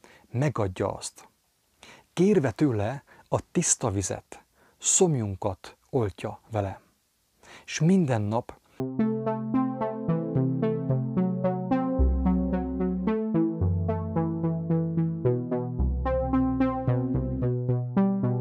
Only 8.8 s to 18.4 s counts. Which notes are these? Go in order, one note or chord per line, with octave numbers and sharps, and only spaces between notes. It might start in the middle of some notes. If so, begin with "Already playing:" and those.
Already playing: C3
A3
A3
C4
A3
E3
C3
A3
C3
F#3
F#3
C4
C2
F#3
F#3
F#3
A3
E3
F#2
A3
E3
E3
E3
E3
B2
B2
C2
C4
C4
C4
B2
C2
B2
B2
G3
B2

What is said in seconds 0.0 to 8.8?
megadja azt. Kérve tőle a tiszta vizet, szomjunkat oltja vele. És minden nap